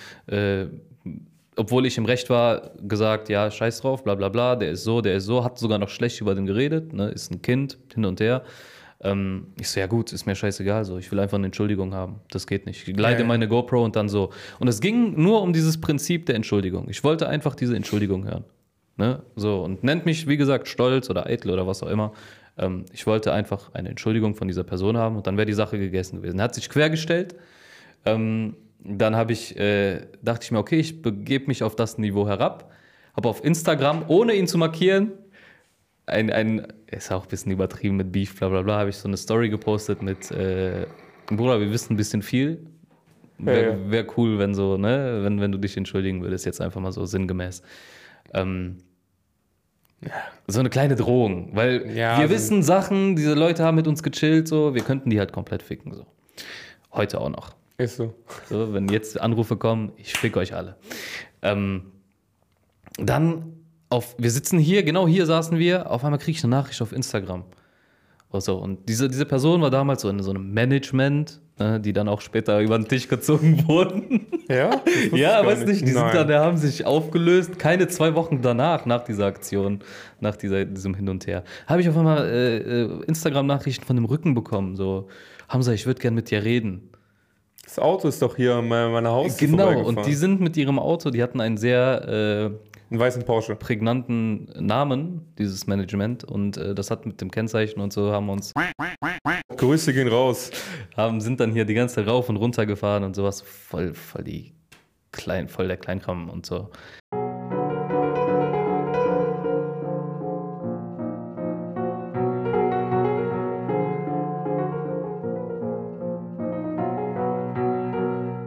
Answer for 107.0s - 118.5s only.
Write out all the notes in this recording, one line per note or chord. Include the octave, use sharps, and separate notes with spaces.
B2 F#3 G#4
D3 F#3 B4
A#4
D3 F#3 B4
A#4
B4
D3 F#3 B4
A#4
G#4
D3 F#3 G#4
A#4
B4
D3 F3 A#4
B4
A#4
D3 F3 A#4
D3 F3
D3 F3 G#4
A#2 F3
A#2 F3 D#4
A#2 F3 D#4
A#2 F3 F#4
B2 F#3
A#4
B2 F#3 G#4
F#4
B2 F#3 F#4
G#4
A#4
B2 F#3
D3 F3 G#4
D3 F3
D3 F3 G#4
F#4
A#4
D3 F3 A#4
G#4
A#2 F3 A#4
B4
A#4
A#2 F3 G#4
A#2 F3
A#2 F3 D#4
D#4
D#4
B2 F#3 F4
G#4
B2 F#3 B4
B2 F#3
B2 F#3 A#4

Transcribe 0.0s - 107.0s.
äh, obwohl ich im Recht war, gesagt, ja, scheiß drauf, bla bla bla, der ist so, der ist so, hat sogar noch schlecht über den geredet, ne? ist ein Kind, hin und her. Ähm, ich so, ja gut, ist mir scheißegal, so, ich will einfach eine Entschuldigung haben. Das geht nicht. Ich leide Ja, ja. meine GoPro und dann so. Und es ging nur um dieses Prinzip der Entschuldigung. Ich wollte einfach diese Entschuldigung hören. Ne? So, und nennt mich, wie gesagt, stolz oder eitel oder was auch immer. Ähm, ich wollte einfach eine Entschuldigung von dieser Person haben und dann wäre die Sache gegessen gewesen. Er hat sich quergestellt. Ähm, dann habe ich, äh, dachte ich mir, okay, ich begebe mich auf das Niveau herab. Habe auf Instagram, ohne ihn zu markieren, ein, ein, ist auch ein bisschen übertrieben mit Beef, bla bla bla, habe ich so eine Story gepostet mit, äh, Bruder, wir wissen ein bisschen viel. Wäre Ja, ja. wär cool, wenn so, ne, wenn, wenn du dich entschuldigen würdest, jetzt einfach mal so sinngemäß. Ähm, so eine kleine Drohung, weil Ja, wir also- wissen Sachen, diese Leute haben mit uns gechillt, so, wir könnten die halt komplett ficken, so. Heute auch noch. Ist so. So, wenn jetzt Anrufe kommen, ich fick euch alle. Ähm, dann auf, wir sitzen hier, genau hier saßen wir, auf einmal kriege ich eine Nachricht auf Instagram. Und, so, und diese, diese Person war damals so in so einem Management, ne, die dann auch später über den Tisch gezogen wurden. Ja? Ja, weiß nicht, die sind dann, die haben sich aufgelöst, keine zwei Wochen danach, nach dieser Aktion, nach dieser, diesem Hin und Her. Habe ich auf einmal äh, äh, Instagram-Nachrichten von dem Rücken bekommen, so, Hamza, ich würde gern mit dir reden. Das Auto ist doch hier an meiner Haustür Genau, und die sind mit ihrem Auto, die hatten einen sehr äh, Einen weißen Porsche. prägnanten Namen, dieses Management, und äh, das hat mit dem Kennzeichen und so haben wir uns, Grüße gehen raus. haben, sind dann hier die ganze Zeit rauf und runter gefahren und sowas, voll, voll die klein, voll der Kleinkram und so.